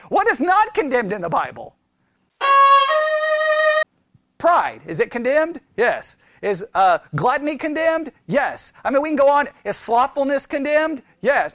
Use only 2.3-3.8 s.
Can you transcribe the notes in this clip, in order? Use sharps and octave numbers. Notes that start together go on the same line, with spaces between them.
C#5
D#5